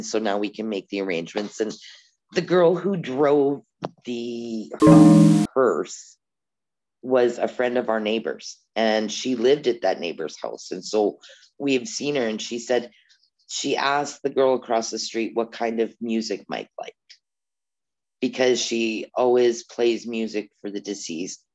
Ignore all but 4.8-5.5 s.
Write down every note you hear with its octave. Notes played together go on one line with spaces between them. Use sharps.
E3 G#3 D#4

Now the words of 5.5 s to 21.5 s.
hearse was a friend of our neighbors, and she lived at that neighbor's house. And so we have seen her, and she said, she asked the girl across the street what kind of music Mike liked because she always plays music for the deceased